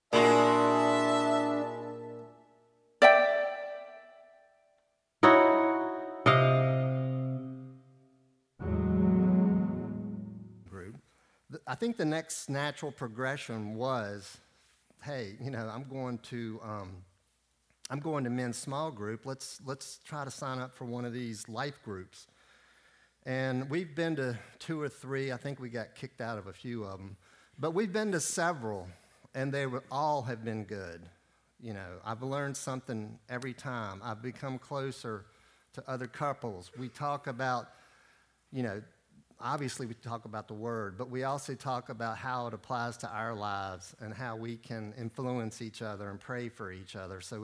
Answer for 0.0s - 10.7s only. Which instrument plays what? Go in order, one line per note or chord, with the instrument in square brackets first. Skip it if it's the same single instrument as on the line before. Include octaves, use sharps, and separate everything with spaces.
[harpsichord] A#2 [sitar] G#3 E4 F#4 [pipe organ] D4 [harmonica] E5 A5
[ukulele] D5 E5 G5
[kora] D#4 E4 F#4 C#5
C3 D#5 F5
[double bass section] E2 A2 F#3 G#3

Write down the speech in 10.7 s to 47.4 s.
group. I think the next natural progression was, hey, you know, I'm going to, um, I'm going to men's small group. Let's let's try to sign up for one of these life groups. And we've been to two or three. I think we got kicked out of a few of them, but we've been to several, and they were, all have been good. You know, I've learned something every time. I've become closer to other couples. We talk about, you know, obviously we talk about the word, but we also talk about how it applies to our lives and how we can influence each other and pray for each other. So